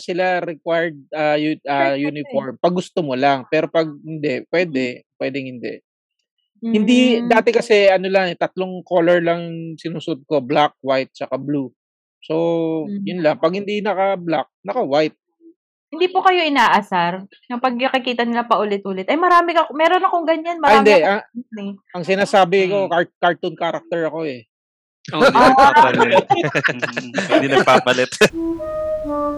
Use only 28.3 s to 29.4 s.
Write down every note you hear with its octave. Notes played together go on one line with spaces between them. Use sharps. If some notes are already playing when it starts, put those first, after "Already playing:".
E4
D#5
D4